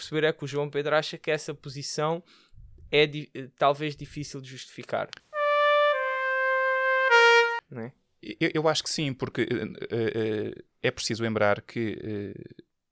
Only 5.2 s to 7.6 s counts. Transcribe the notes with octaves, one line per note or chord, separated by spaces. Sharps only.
D5
C5
A#4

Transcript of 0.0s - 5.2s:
perceber é que o João Pedro acha que essa posição é di talvez difícil de justificar,